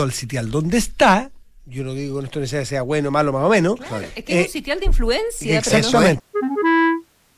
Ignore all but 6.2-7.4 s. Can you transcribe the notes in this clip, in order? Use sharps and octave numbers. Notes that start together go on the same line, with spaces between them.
G#4
C4
C#4
G#4
E4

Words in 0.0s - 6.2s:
al sitial donde está, yo no digo con esto que sea bueno, malo, más o menos. Claro, es que eh, es un sitial de influencia, pero no es un exactamente.